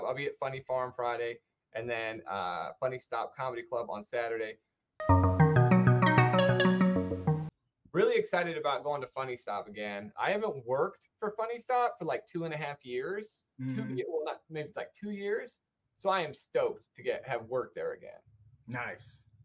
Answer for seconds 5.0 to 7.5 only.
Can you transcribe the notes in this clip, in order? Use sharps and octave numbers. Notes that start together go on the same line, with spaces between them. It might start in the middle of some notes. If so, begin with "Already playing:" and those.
Already playing: D#5
F#2
F#2
D#3
B2
F#3
B2
F#3 D#4
B2 F#4
F#3
C#5
B2
C#5
F#3
F#3
F#2
F#2
D#3